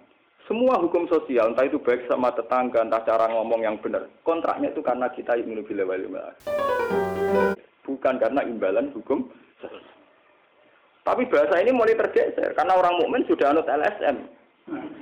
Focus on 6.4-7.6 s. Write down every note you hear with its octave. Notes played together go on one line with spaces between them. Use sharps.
D5
C#5
B4
A#4
F#2 G4
G4
G3
B4
A#4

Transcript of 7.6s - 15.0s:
bukan karena imbalan hukum. Tapi bahasa ini mulai tergeser karena orang mukmin sudah anut LSM.